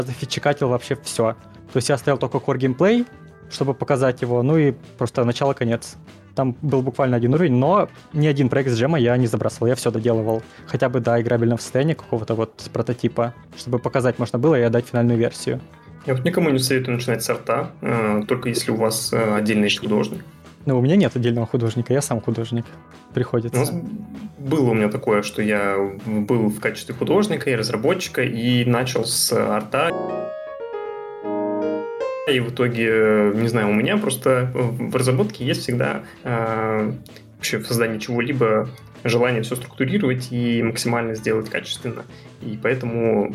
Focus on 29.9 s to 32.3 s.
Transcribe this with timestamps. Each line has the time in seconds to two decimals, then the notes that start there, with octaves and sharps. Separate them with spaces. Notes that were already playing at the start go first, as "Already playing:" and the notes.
Already playing: A#2 F3 G#3 D#4 F#4 C#5
30.09 D#5
30.47 C#5
30.60 A#4
30.73 G#4
30.85 A#4
31.23 A#2 G#3 D#4 G#4
31.62 A#4
32.00 C5